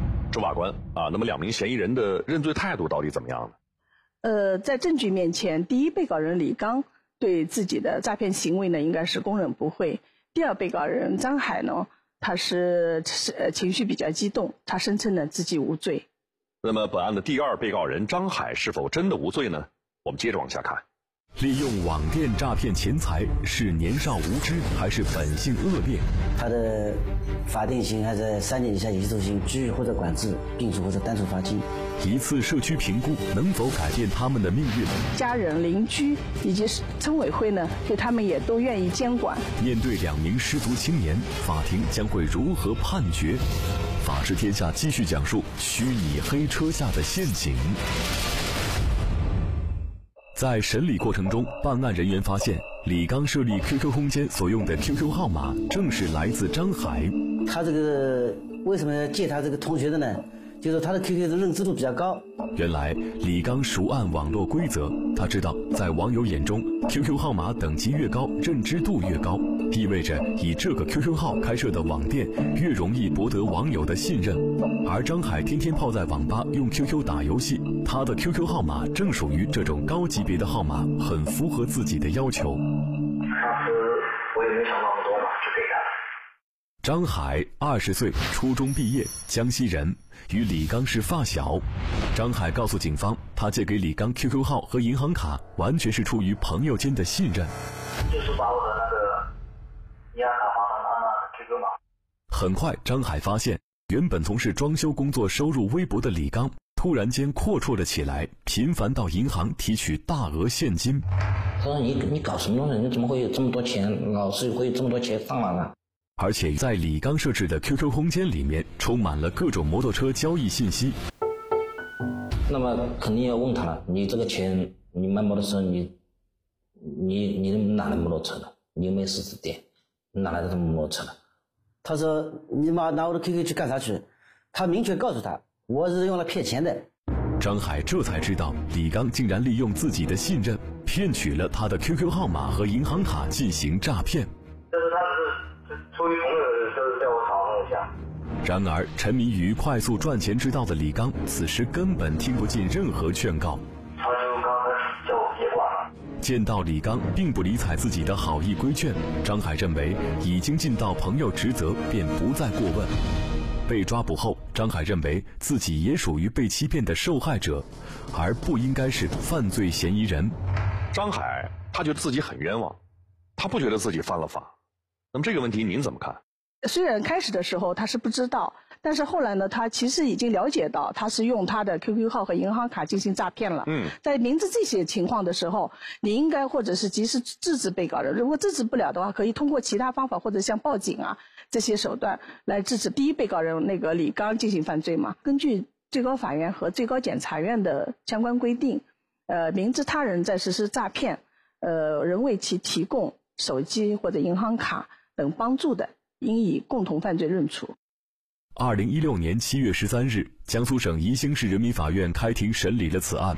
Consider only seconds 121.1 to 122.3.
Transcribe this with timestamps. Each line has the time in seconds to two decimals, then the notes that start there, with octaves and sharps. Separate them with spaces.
121.22 A4
121.51 A4
121.78 F#6
122.00 G1